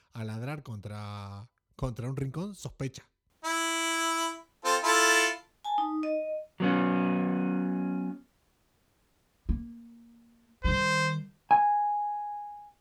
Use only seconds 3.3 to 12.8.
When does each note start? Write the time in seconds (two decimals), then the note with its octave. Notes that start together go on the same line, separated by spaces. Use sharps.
3.44 E4
4.64 C4 F4 A4
4.83 E4 F4 A4
5.65 G#5 A5
5.78 D#4
6.03 D#5
6.60 F#3 B3 C#4
9.49 A#3
10.64 D#3 G3 C5
11.51 G#5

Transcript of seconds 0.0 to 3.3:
a ladrar contra, contra un rincón, sospecha.